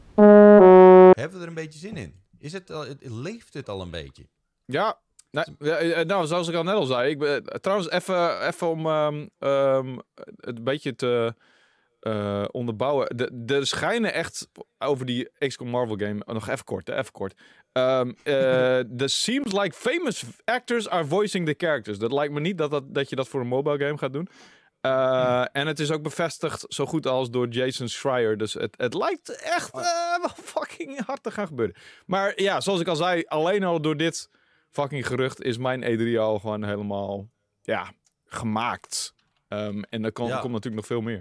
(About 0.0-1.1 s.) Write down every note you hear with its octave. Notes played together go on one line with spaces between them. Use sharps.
G#3
F#3